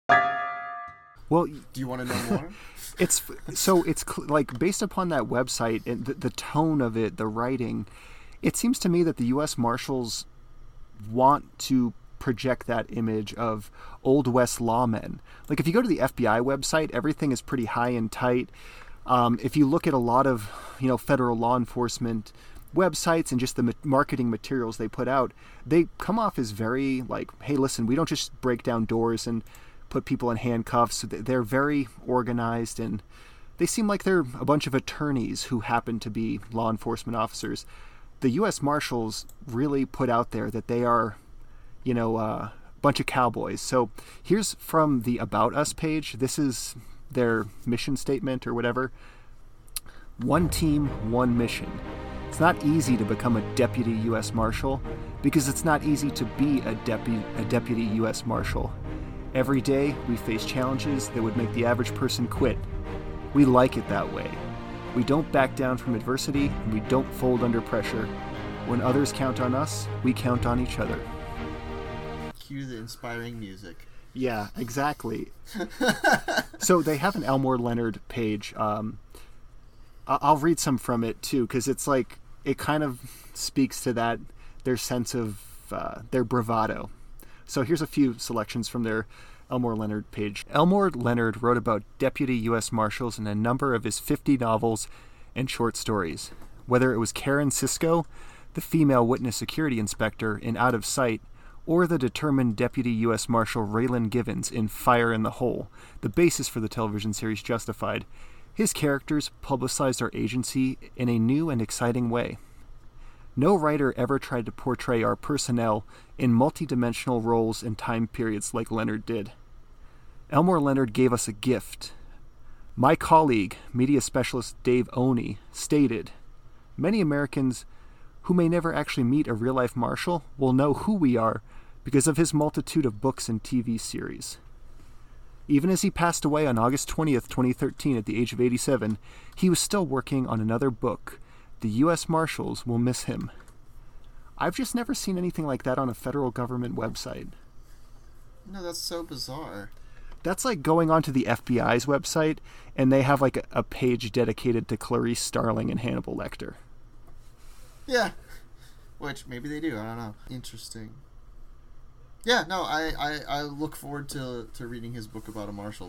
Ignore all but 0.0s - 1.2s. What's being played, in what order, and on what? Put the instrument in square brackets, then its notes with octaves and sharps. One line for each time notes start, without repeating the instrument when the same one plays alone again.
[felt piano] F5 D6 D#6 G#6 A6 B6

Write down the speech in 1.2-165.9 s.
well, Do you want to know more? it's so it's cl- like based upon that website and the, the tone of it, the writing. It seems to me that the U.S. Marshals want to project that image of old west lawmen. Like if you go to the FBI website, everything is pretty high and tight. Um, if you look at a lot of you know federal law enforcement websites and just the marketing materials they put out, they come off as very like, hey, listen, we don't just break down doors and put people in handcuffs. They're very organized and they seem like they're a bunch of attorneys who happen to be law enforcement officers. The U.S. Marshals really put out there that they are, you know, uh, a bunch of cowboys. So here's from the About Us page. This is their mission statement or whatever. One team, one mission. It's not easy to become a deputy U.S. Marshal because it's not easy to be a, deputy a deputy U.S. Marshal. Every day, we face challenges that would make the average person quit. We like it that way. We don't back down from adversity, and we don't fold under pressure. When others count on us, we count on each other. Cue the inspiring music. Yeah, exactly. so they have an Elmore Leonard page. Um, I'll read some from it too, because it's like it kind of speaks to that their sense of uh, their bravado. So here's a few selections from their Elmore Leonard page. Elmore Leonard wrote about deputy U.S. Marshals in a number of his 50 novels and short stories. Whether it was Karen Sisco, the female witness security inspector in Out of Sight, or the determined Deputy U.S. Marshal Raylan Givens in Fire in the Hole, the basis for the television series Justified, his characters publicized our agency in a new and exciting way. No writer ever tried to portray our personnel in multidimensional roles and time periods like Leonard did. Elmore Leonard gave us a gift. My colleague, media specialist Dave Oney, stated Many Americans who may never actually meet a real life marshal will know who we are because of his multitude of books and TV series. Even as he passed away on August 20th, 2013, at the age of 87, he was still working on another book. The U.S. Marshals will miss him. I've just never seen anything like that on a federal government website. No, that's so bizarre. That's like going onto the FBI's website and they have like a, a page dedicated to Clarice Starling and Hannibal Lecter. Yeah. Which maybe they do. I don't know. Interesting. Yeah, no, I, I, I look forward to, to reading his book about a marshal